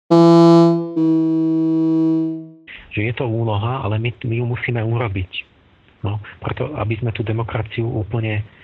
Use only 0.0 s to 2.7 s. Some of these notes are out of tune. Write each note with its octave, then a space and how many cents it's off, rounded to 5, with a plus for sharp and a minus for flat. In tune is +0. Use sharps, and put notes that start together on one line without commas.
E3 +35
E3 -40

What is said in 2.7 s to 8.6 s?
Že je to úloha, ale my, my ju musíme urobiť. No, preto, aby sme tú demokraciu úplne